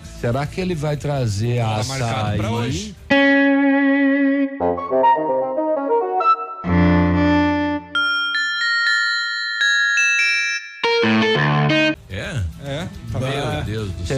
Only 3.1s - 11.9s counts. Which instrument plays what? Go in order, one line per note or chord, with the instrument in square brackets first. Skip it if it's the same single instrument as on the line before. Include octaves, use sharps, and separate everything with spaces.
[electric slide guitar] C#4
[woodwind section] F2
C#6
C3
A#5
D#3
C3
C4
D#4
C#4
A#4
F#4
E6
[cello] F2 D4
D4
[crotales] F6
A6
A#6
A6
G#6
E7
D7
[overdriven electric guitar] A#4
A2
A4
D2
D#4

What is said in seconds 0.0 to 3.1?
Será que ele vai trazer a tá marcado pra hoje.